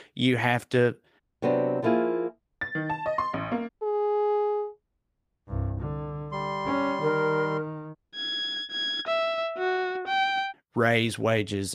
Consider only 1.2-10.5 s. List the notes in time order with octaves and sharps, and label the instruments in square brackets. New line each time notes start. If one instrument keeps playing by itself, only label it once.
[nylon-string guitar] C3 F#3 B3 C4 D4
F3 G3 A#3 E4 F4 G#4
[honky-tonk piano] A6
D#3
A5
D#5
C6
A1
A#3
[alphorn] G#4
[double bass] C2 G2
D3
[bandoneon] G3 C6
[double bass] C#4
[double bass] D#3 [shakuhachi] A#4
[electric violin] G#6
G#6
E5
F#4
G5